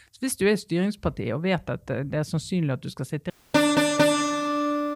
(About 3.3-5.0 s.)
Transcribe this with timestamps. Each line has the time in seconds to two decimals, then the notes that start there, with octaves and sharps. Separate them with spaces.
3.54 D4
3.77 D4
3.99 D4